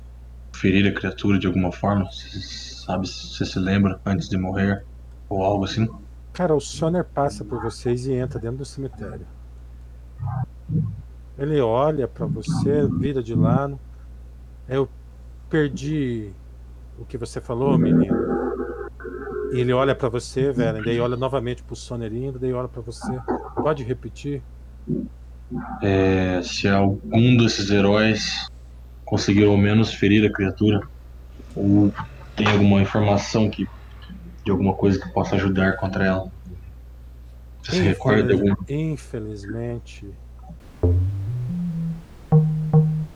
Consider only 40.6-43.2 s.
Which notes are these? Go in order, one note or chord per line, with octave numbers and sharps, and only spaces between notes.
F2
F#2
G2
B2
F3
E3
D#3
D#3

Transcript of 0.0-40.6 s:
ferir a criatura de alguma forma? Sabe se você se lembra antes de morrer? Ou algo assim? Cara, o Soner passa por vocês e entra dentro do cemitério. Ele olha pra você, vira de lado. Eu perdi o que você falou, menino. E ele olha pra você, velho, daí olha novamente pro Soner indo, daí olha pra você. Pode repetir? É, se algum desses heróis conseguiu ao menos ferir a criatura? Ou tem alguma informação que, de alguma coisa que possa ajudar contra ela? Você se recorda de algum? Infelizmente,